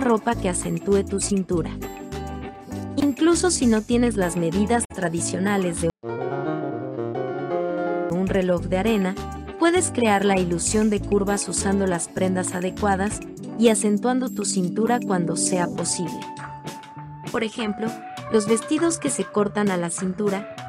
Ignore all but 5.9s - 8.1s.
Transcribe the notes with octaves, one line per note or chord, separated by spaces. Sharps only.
A#2
A#4
C3 F#4
C#3 F4
D#3 D#4
C#3
A#2
C3
A#2
C3 F#4
F4
C#3 F#4
F3 G#4
F4
D#4
F4
G#4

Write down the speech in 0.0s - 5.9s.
ropa que acentúe tu cintura. Incluso si no tienes las medidas tradicionales de